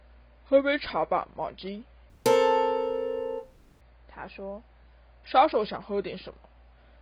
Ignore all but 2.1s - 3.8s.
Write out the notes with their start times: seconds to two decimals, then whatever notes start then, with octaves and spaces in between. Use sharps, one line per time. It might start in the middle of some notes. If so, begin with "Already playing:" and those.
2.26 C4 A4 A#4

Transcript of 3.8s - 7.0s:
他说。杀手想喝点什么？